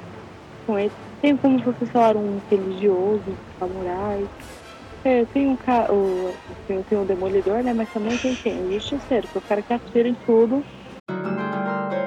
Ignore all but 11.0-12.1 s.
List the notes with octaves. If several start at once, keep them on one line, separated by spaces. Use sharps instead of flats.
D3 D#3 F#3 D#4 E4 F#4
D2 G2 E6
G#4 A4 G5 C6
D3 G3 E4 F4
A#4 C6 E6
E4 F4 A#4 C5 C#5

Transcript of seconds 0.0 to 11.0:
com ele. Tem como vocês falaram um religioso, um samurai. É, tem um cara, o, tem, tem um demolidor, né? Mas também tem quem? O justiceiro, que é o cara que atira em tudo